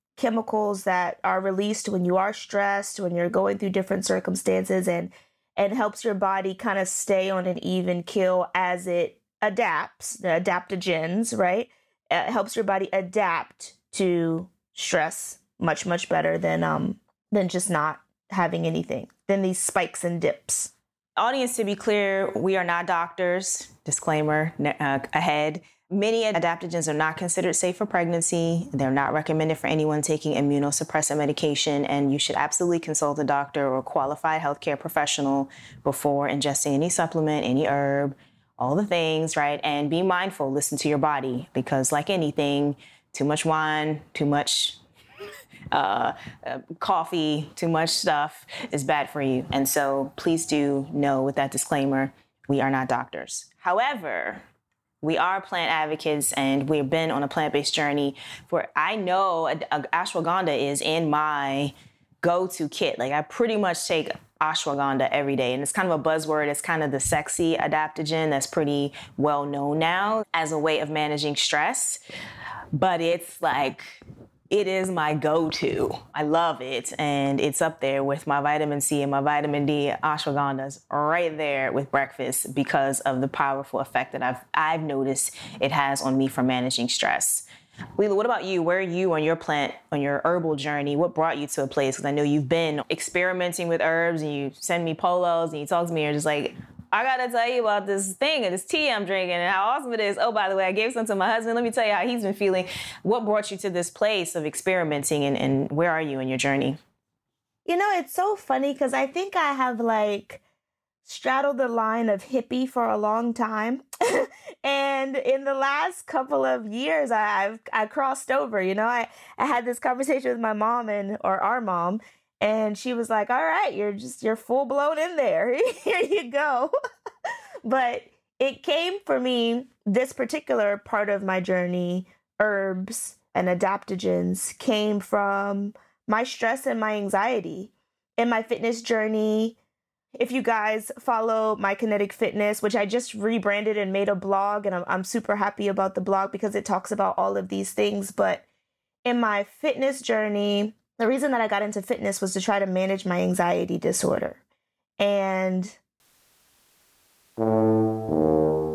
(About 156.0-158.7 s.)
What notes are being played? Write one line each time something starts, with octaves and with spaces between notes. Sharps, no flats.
A2
D#2